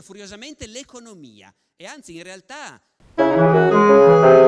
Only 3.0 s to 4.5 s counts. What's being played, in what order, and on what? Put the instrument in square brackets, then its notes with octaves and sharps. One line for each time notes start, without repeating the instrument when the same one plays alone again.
[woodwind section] C#3 [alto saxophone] E4
[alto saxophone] D#4
[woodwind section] E3 [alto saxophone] E4
[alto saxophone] G#4
[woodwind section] F#2 [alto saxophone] F#4
[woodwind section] G#3 [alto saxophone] G#4
[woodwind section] C#3
E3
C3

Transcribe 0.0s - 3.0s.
furiosamente l'economia e anzi in realtà